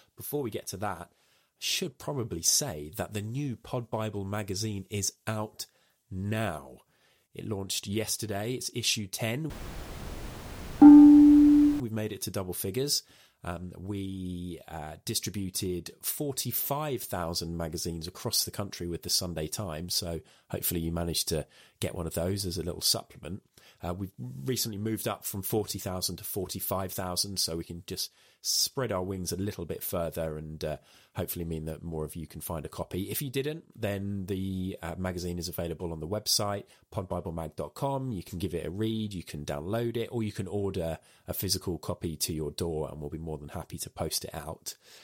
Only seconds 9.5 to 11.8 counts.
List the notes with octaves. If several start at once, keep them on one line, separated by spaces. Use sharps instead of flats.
D4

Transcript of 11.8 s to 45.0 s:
We've made it to double figures. Um, we uh, distributed 45,000 magazines across the country with the Sunday Times. So hopefully you managed to get one of those as a little supplement. Uh, we've recently moved up from 40,000 to 45,000, so we can just spread our wings a little bit further and uh, hopefully mean that more of you can find a copy. If you didn't, then the uh, magazine is available on the website, podbiblemag.com. You can give it a read, you can download it, or you can order a physical copy to your door, and we'll be more than happy to post it out.